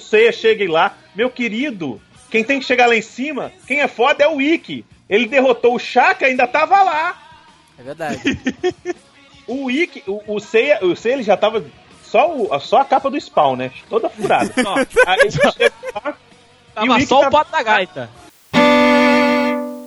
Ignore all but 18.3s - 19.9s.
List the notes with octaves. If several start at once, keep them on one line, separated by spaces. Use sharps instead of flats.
B3 D4